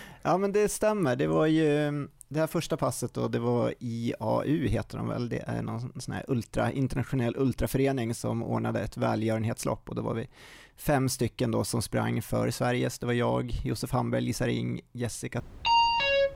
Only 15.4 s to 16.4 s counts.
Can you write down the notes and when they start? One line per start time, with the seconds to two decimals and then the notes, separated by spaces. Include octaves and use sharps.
15.66 A#5
16.00 C#5